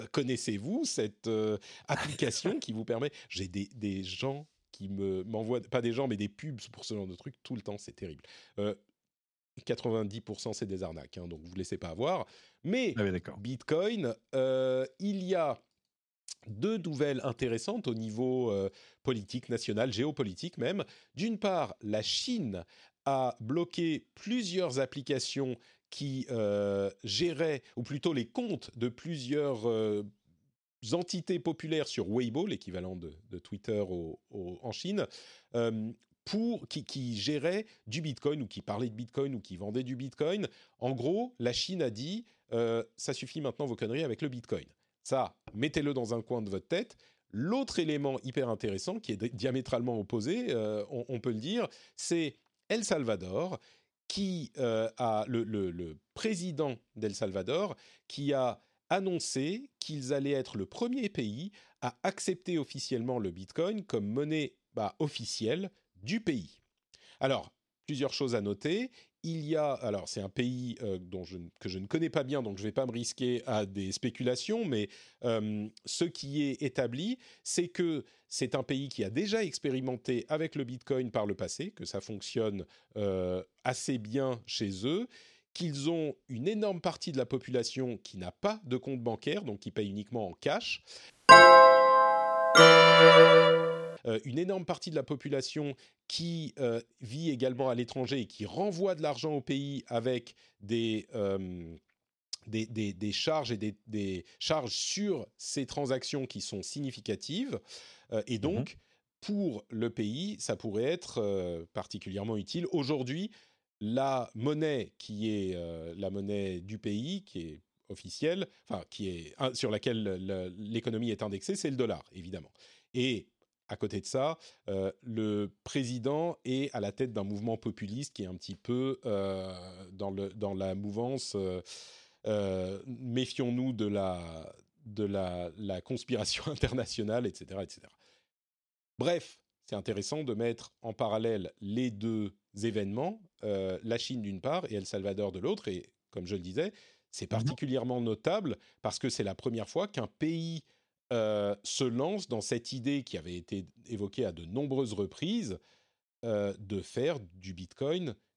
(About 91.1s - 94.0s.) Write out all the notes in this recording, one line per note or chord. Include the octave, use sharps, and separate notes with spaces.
C5 E5 G#5 C6
E3 D5 D6 F6